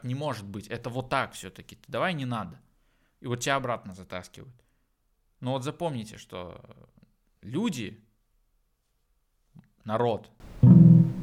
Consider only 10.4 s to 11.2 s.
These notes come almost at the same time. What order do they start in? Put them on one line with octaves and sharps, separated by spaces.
B2 F#3 E3